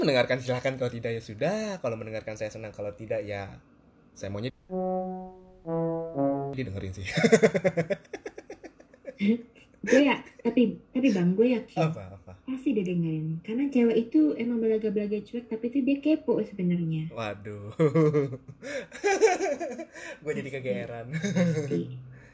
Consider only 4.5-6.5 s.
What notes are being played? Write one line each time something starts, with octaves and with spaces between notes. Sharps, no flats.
F#3
E3
C#3